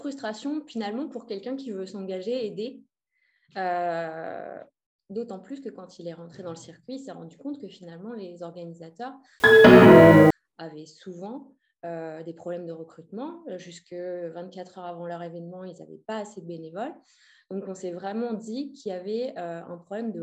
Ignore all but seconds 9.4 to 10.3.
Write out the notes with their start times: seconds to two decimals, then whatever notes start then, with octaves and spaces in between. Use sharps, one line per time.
9.44 A4 G#6
9.64 B1 D#5
9.82 G#2 E3 F#4
9.96 D5
10.13 D#3 C#5